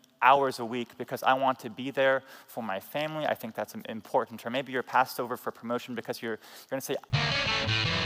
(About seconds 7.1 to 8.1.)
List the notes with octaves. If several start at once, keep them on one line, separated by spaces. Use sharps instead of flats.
D2 A#3
C#4 D4
A3 C#4
A2
F#2 E3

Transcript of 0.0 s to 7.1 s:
hours a week because I want to be there for my family. I think that's important. Or maybe you're passed over for promotion because you're, you're going to say,